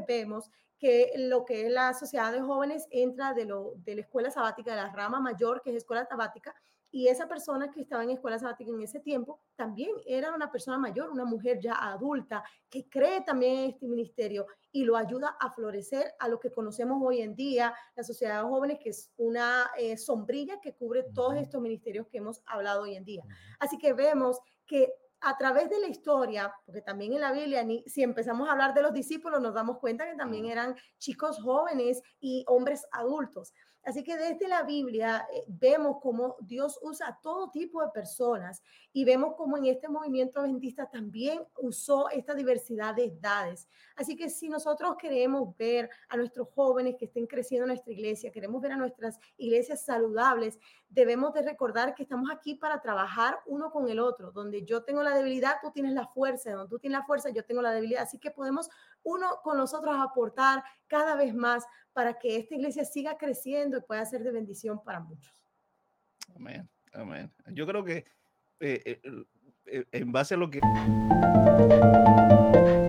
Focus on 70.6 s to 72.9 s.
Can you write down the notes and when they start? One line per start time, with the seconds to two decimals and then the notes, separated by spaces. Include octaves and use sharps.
70.63 A2 A5
70.87 A2
71.10 F3 G5
71.23 F5
71.34 A2 E5
71.46 D5
71.58 A2 A#4
71.70 D5
71.82 A2 F5
71.94 F5
72.06 A2 A5
72.18 F5
72.30 A2 D5
72.54 F3 C5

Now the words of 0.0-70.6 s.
vemos que lo que es la sociedad de jóvenes entra de, lo, de la escuela sabática, de la rama mayor, que es escuela sabática, y esa persona que estaba en escuela sabática en ese tiempo también era una persona mayor, una mujer ya adulta, que cree también en este ministerio y lo ayuda a florecer a lo que conocemos hoy en día, la sociedad de jóvenes, que es una eh, sombrilla que cubre todos estos ministerios que hemos hablado hoy en día. Así que vemos que a través de la historia, porque también en la Biblia, si empezamos a hablar de los discípulos, nos damos cuenta que también eran chicos jóvenes y hombres adultos. Así que desde la Biblia eh, vemos cómo Dios usa todo tipo de personas y vemos cómo en este movimiento adventista también usó esta diversidad de edades. Así que si nosotros queremos ver a nuestros jóvenes que estén creciendo en nuestra iglesia, queremos ver a nuestras iglesias saludables, debemos de recordar que estamos aquí para trabajar uno con el otro, donde yo tengo la debilidad, tú tienes la fuerza, donde tú tienes la fuerza, yo tengo la debilidad. Así que podemos uno con los otros aportar cada vez más para que esta iglesia siga creciendo y pueda ser de bendición para muchos. Amén, amén. Yo creo que eh, eh, en base a lo que